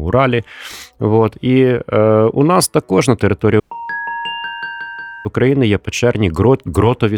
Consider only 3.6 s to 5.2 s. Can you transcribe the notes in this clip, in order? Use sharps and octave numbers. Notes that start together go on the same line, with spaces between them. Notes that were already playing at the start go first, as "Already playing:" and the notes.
A#5
G#6
A#5
F7
G6
G6
G6
G6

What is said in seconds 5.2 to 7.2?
України є печерні грот, гротові